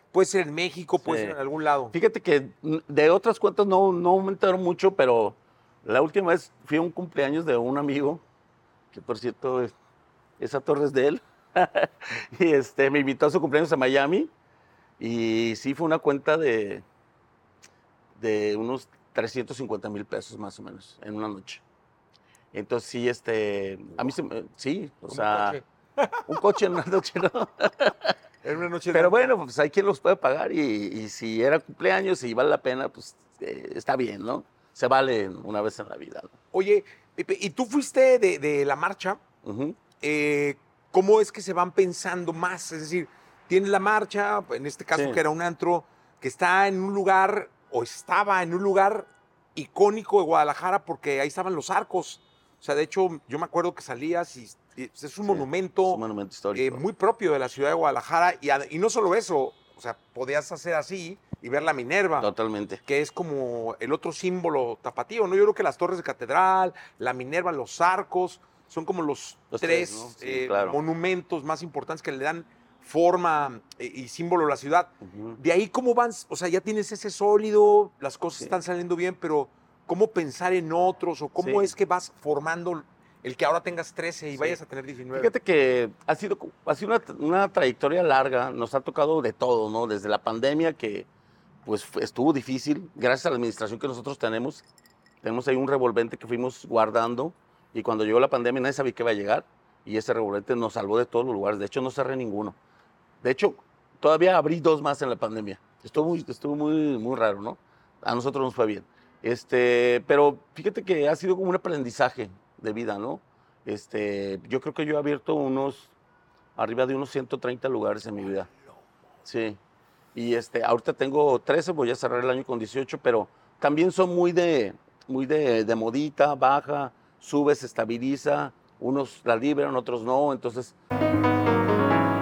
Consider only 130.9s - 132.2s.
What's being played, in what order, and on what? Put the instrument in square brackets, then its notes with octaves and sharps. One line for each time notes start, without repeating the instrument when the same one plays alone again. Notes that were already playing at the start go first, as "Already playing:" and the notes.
Already playing: [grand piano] G#1 [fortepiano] B3
[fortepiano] D#4
[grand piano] G#2
[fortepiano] B3
[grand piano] F#3 [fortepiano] A#3
[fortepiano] G#3
[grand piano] C#4
[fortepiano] E3